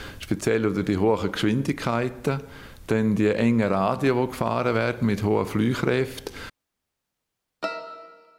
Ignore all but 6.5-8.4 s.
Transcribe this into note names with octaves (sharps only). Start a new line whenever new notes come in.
A#4 E5